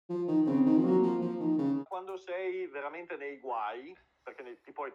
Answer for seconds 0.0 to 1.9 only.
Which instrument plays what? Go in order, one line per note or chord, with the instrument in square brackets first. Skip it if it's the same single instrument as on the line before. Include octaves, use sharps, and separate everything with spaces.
[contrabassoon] F3
D#3
[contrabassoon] C#3 [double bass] C4
[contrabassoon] D#3
F3
[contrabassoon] F#3 [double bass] A#3
[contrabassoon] F3
F3
D#3
C#3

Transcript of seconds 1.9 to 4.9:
quando sei veramente nei guai, perché ti puoi